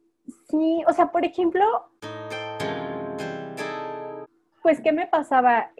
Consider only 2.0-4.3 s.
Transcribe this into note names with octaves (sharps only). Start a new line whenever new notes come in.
A2 D#4
A4 C5 G5
F#2 C3 E3 F3 G#3 F4
E3 G3 C5
D#4 E4 G#4 A4 D5 E5